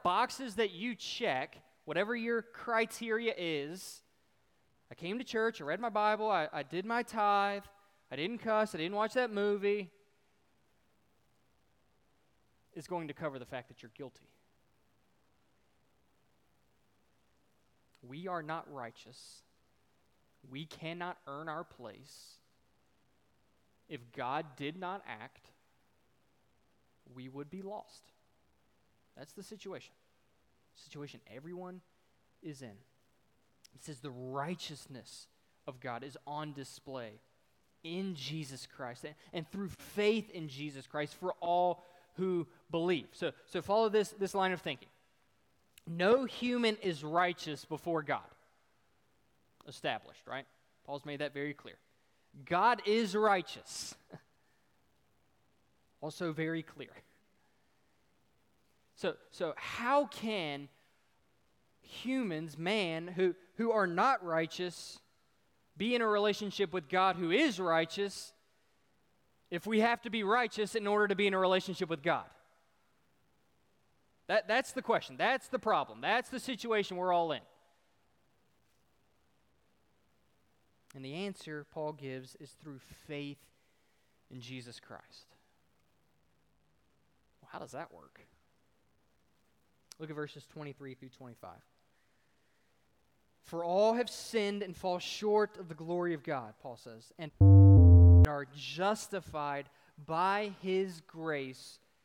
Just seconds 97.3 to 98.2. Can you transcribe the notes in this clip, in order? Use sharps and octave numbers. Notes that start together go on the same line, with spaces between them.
G2
F2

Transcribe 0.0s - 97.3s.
boxes that you check, whatever your criteria is, I came to church, I read my Bible, I, I did my tithe, I didn't cuss, I didn't watch that movie, is going to cover the fact that you're guilty. We are not righteous. We cannot earn our place. If God did not act, we would be lost. That's the situation. Situation everyone is in. It says the righteousness of God is on display in Jesus Christ and, and through faith in Jesus Christ for all who believe. So, so follow this, this line of thinking. No human is righteous before God. Established, right? Paul's made that very clear. God is righteous. also very clear. So, so how can humans, man, who, who are not righteous, be in a relationship with God who is righteous if we have to be righteous in order to be in a relationship with God? That, that's the question. That's the problem. That's the situation we're all in. And the answer Paul gives is through faith in Jesus Christ. Well, how does that work? Look at verses 23 through 25. For all have sinned and fall short of the glory of God, Paul says, and